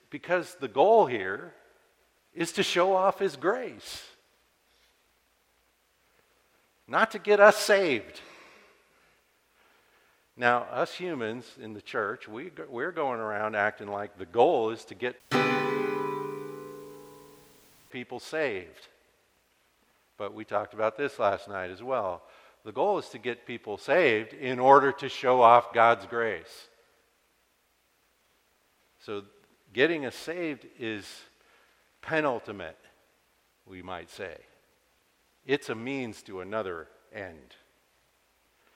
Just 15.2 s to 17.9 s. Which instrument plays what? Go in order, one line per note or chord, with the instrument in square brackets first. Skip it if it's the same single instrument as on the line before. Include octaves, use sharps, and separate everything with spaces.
[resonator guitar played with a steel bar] D3 G#3 B3 G4 B4